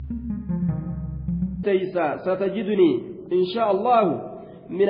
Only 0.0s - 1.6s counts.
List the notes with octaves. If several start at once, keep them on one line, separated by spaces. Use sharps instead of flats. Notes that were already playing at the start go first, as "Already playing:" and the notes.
Already playing: C#2 C3
A#3
G#3
F3
F3
C2 C3 D#3
F3
F#3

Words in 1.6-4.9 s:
teysa satajidunii inshaa allahu min